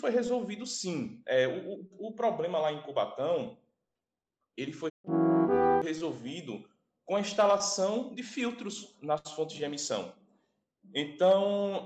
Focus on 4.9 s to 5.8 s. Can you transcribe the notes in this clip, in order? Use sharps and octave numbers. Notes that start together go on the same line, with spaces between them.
E3 F#3 A#3 C#4 E4
E2 B3 G4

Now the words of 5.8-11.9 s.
resolvido com a instalação de filtros nas fontes de emissão. Então,